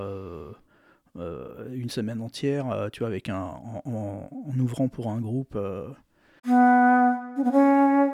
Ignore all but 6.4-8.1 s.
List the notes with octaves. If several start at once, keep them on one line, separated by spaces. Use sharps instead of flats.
B3
C#4
B3
C#4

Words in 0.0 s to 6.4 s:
euh, euh, une semaine entière, euh, tu vois, avec un, en, ouvrant pour un groupe. euh,